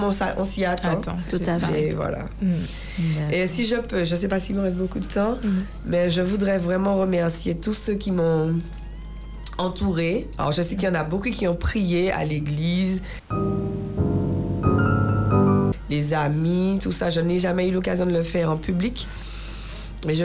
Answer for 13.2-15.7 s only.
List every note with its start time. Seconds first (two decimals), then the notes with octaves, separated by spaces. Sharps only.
13.30 A1 G2 D#3 G3 D#6
13.97 G1 F#2 C#3 E3 G#3
14.63 G#1 F#2 C#3 F#3 A3 D#6
14.78 F6
14.86 E6
15.09 E6
15.31 G2 D3 G3 B3 D#6
15.47 D6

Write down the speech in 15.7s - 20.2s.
les amis, tout ça. Je n'ai jamais eu l'occasion de le faire en public. Mais je